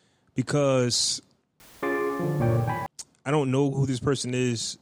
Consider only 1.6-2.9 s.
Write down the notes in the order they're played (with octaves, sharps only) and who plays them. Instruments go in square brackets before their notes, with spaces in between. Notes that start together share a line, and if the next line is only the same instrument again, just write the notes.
[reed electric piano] C#4 F4 G#4 C6 D6 A6
D3 F3
C#2 G2 A#2 C#5 D5 G5
D#3 G5 G#5 B5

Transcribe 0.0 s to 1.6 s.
because